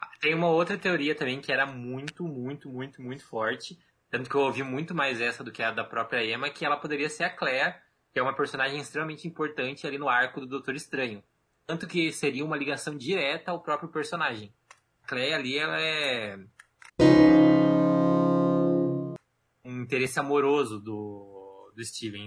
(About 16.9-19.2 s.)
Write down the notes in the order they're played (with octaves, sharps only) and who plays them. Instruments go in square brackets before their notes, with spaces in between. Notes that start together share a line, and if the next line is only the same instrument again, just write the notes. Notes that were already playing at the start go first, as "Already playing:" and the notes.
[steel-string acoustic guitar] C#3 D#4 B4 [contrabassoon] F3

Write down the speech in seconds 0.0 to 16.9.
tem uma outra teoria também que era muito, muito, muito, muito forte. Tanto que eu ouvi muito mais essa do que a da própria Emma, que ela poderia ser a Claire, que é uma personagem extremamente importante ali no arco do Doutor Estranho. Tanto que seria uma ligação direta ao próprio personagem. A Clay ali, ela é